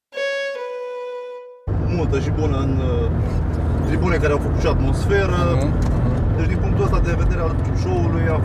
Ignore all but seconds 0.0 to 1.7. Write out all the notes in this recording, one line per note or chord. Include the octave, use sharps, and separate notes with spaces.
C#5
B4